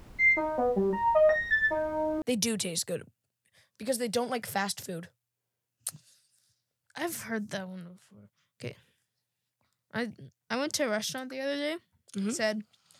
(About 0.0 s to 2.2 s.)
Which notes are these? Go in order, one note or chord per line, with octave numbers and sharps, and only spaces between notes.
C7
D#4
B3
G3
A#5
D#5
A#6
A6
D#4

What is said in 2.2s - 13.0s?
They do taste good. Because they don't like fast food. I've heard that one before. Okay. I I went to a restaurant the other day. Mhm. Said,